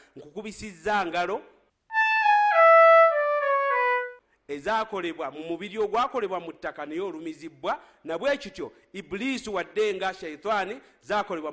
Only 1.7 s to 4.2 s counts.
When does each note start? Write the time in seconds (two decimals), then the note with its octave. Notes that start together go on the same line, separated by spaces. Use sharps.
1.93 A5
2.23 G#5
2.52 E5
3.11 D5
3.41 C#5
3.71 B4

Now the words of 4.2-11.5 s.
ezakolebwa mu mubiri ogwakolebwa mu ttaka naye olumizibwa nabwe kityo ibuliisi wadde nga shaitaani zakolebwa